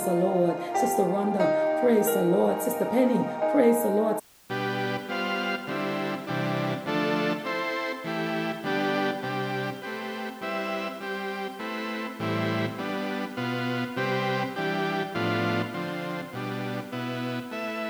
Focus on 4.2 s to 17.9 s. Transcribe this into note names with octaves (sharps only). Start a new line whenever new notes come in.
B2 G3 D4 G4 B4
G3 B3 F4 C5 F5
D3 G3 C4 E4
C3 E3 G3 D4
D3 F3 A3 D4 A4
C4 E4 A4 C5
E3 A3 E4 G4
D3 G3 B3 D4 G4
C3 G3 D4 G4
A3 C4 G4 B4
G3 C4 E4 B4 E5
G3 C4 G4
A3 C4 E4 B4
A2 E3 G3 C4 E4
G3 B3 D4
B2 B3 F4
C3 G3 C4 G4 B4
E3 G3 D4 G4
A2 F3 B3 D4 F4
D3 F3 C4
B2 G3 D4
B2 B3 E4
A3 E4 B4 E5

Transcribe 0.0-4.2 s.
the Lord. Sister Rhonda, praise the Lord. Sister Penny, praise the Lord.